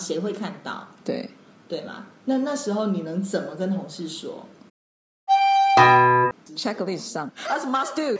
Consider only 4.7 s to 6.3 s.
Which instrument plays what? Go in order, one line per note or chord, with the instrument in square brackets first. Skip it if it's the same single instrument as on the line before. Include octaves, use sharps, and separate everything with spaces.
[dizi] G5
[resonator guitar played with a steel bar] B2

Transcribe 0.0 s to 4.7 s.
谁会看到？对对吗？那那时候你能怎么跟同事说